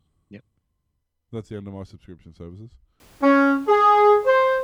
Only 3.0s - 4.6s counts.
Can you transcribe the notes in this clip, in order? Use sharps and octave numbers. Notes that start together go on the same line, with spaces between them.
C#4
G#4
C5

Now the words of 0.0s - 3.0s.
Yep. That's the end of my subscription services.